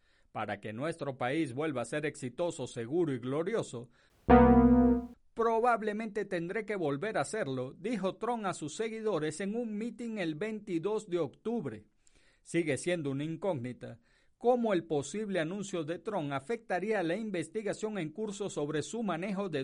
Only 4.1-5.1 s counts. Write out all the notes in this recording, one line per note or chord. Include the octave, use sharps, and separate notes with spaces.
C2 A#3 B3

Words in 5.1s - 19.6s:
probablemente tendré que volver a hacerlo, dijo Trump a sus seguidores en un mitin el 22 de octubre sigue siendo una incógnita cómo el posible anuncio de Trump afectaría la investigación en curso sobre su manejo de